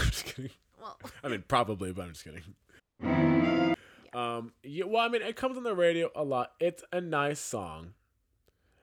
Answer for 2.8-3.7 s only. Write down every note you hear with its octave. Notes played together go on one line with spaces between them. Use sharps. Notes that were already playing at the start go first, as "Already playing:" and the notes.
F2 D#3 B3 C4 D4 E4
F3 D#4 E4 F5